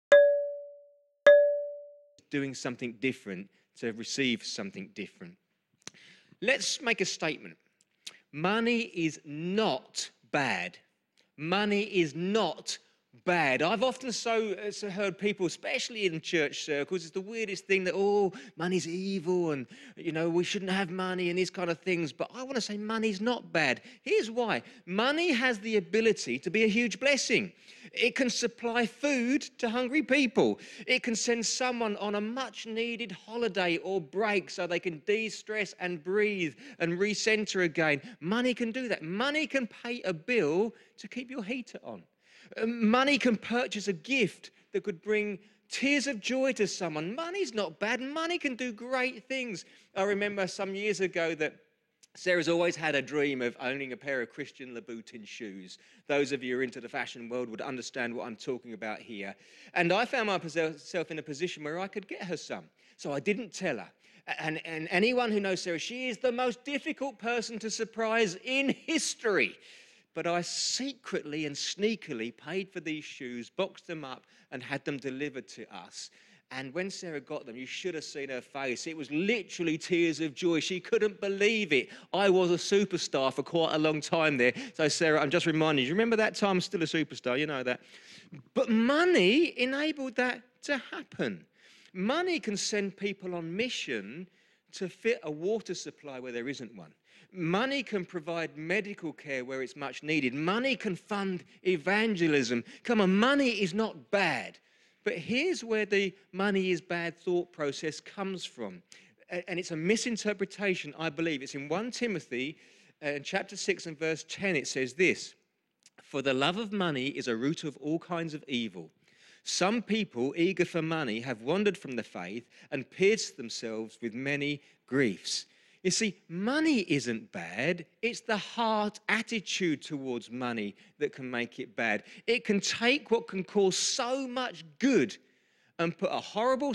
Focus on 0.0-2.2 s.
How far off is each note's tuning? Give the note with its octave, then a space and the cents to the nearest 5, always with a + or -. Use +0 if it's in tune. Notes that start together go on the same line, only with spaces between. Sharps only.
D5 -35
D5 -20